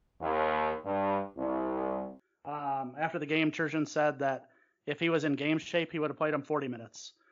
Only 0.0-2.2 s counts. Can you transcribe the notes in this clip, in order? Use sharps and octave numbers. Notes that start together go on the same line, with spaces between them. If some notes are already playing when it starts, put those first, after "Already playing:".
D#2
G2
C2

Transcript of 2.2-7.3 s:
Um, after the game, Turgeon said that if he was in game shape, he would have played him 40 minutes.